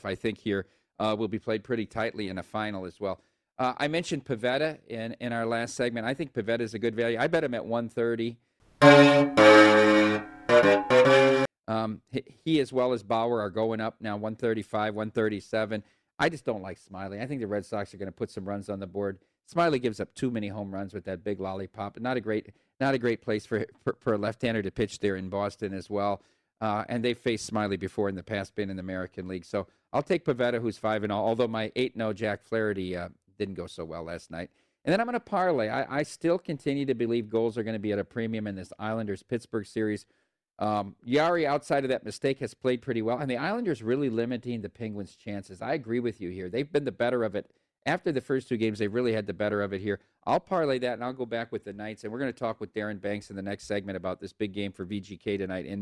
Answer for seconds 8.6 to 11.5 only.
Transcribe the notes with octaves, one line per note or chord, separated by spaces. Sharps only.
C#3
G#2
A#2
G2
B2
C3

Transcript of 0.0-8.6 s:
I think here uh, will be played pretty tightly in a final as well. Uh, I mentioned Pivetta in in our last segment. I think Pivetta is a good value. I bet him at one thirty.